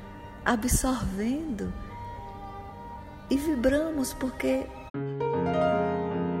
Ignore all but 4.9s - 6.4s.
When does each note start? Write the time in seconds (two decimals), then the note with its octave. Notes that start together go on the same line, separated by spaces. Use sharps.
4.94 C#3
5.20 A#4
5.33 F2
5.46 F5
5.54 D#5
5.61 F5
5.72 G#3
6.11 F2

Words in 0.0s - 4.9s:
absorvendo e vibramos porque